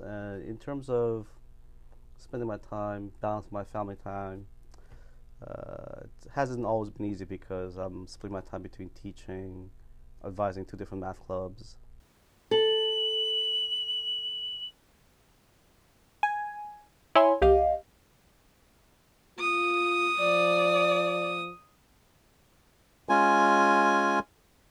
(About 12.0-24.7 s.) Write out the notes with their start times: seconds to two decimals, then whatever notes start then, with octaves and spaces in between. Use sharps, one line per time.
12.51 A4 F#7
16.23 G#5
17.15 E4 C#5 G#5 C6
17.42 C2 G4 D#5 F5
19.39 F4 D#6
20.19 F3 D5
23.09 G#3 C#4 F4 G#5